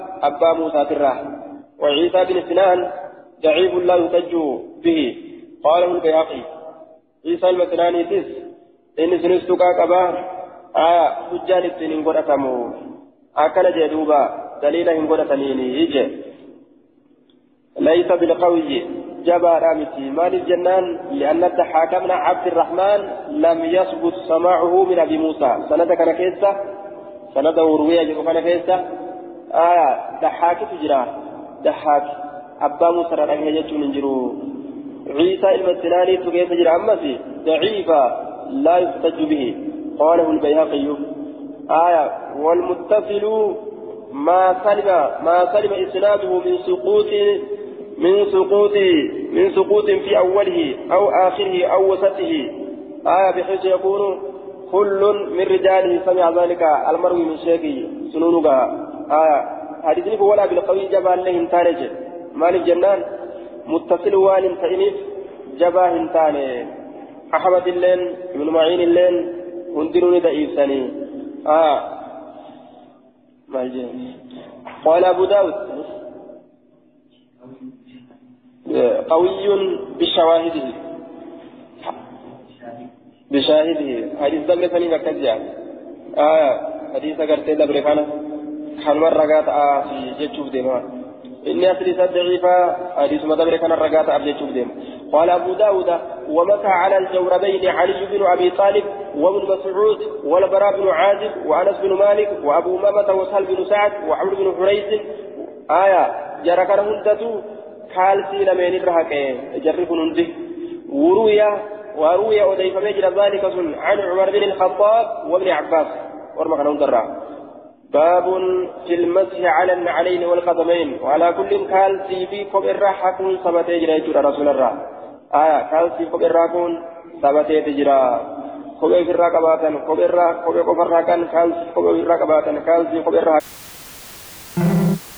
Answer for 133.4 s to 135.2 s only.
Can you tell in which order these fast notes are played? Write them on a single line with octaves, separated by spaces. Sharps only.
F3 E3 G3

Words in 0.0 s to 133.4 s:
أبا موسى تراه وعيسى بن سنان ضعيف لا يحتج به. قاله البيهقي عيسى المسناني تس إن سنستقى قبا آية حجان السنين قرأتمو أكل جدوبا دليل إن قرأتنيني يجي ليس بالقوي. جبا رامتي مال الجنان لأن الضحاك عبد الرحمن لم يثبت سماعه من أبي موسى. سند كان كيسة؟ سند وروية جبا كان كيسة؟ آية ضحاك تجرى. ضحاك أبا موسى رأيه يجتون انجروا عيسى المسناني تكيف جرى. أمسي ضعيفة لا يحتج به. قاله البيهقي. آية والمتصل ما سلم ما سلم إسناده من سقوط من سقوط من سقوط في أوله أو آخره أو وسطه. آية بحيث يكون كل من رجاله سمع ذلك المروي من شيخه سنونك آية. حديثني ولا بالقوي جبال له انتارج مال الجنان؟ متصل وان فإنف جبا هنتاني أحمد اللين ابن معين اللين هندروني دئيساني آه. ما قال أبو داود. قوي بشواهده. بشاهده. حديث دم ثاني مكتجا آه حديث أقرتي دبر خانة خان مرة قات في جتشوف ديما. إني أسري ضعيفة حديث مدبر كان الرقات أبجد ديم قال أبو داود ومسى على الجوربين علي بن أبي طالب وابن مسعود والبراء بن عازب وأنس بن مالك وأبو مامة وسهل بن سعد وعمرو بن حريث. آية جرى كان هندتو كالسي لمن الرهق جرف هندي وروي وروي أديف مجرى ذلك عن عمر بن الخطاب وابن عباس ورمى كان باب في المسح على النعلين والقدمين وعلى كل كال في الراحة كون سبتي جرى رسول الله آية كال في كوب الراحة سبتي كباتن كوب الراحة كوب كوب الراحة كان كال كوب الراحة كباتن كال في كوب الراحة